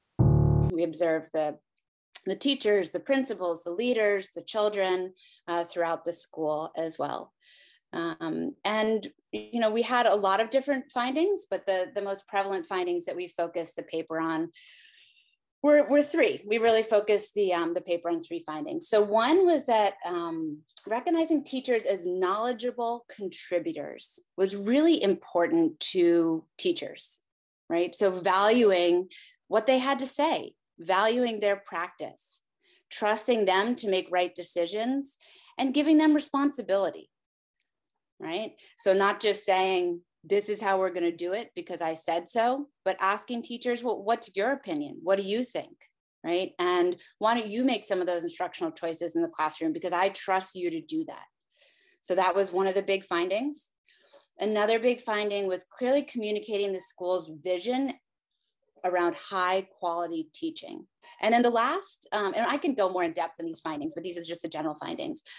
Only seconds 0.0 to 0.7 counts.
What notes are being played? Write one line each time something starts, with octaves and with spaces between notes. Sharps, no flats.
D1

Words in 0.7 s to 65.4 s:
We observed the the teachers, the principals, the leaders, the children uh, throughout the school as well. Um, and you know, we had a lot of different findings, but the the most prevalent findings that we focused the paper on were, were three. We really focused the um, the paper on three findings. So one was that um, recognizing teachers as knowledgeable contributors was really important to teachers, right? So valuing what they had to say, valuing their practice, trusting them to make right decisions, and giving them responsibility. Right. So, not just saying, this is how we're going to do it because I said so, but asking teachers, well, what's your opinion? What do you think? Right. And why don't you make some of those instructional choices in the classroom because I trust you to do that. So, that was one of the big findings. Another big finding was clearly communicating the school's vision around high quality teaching. And then the last, um, and I can go more in depth in these findings, but these are just the general findings.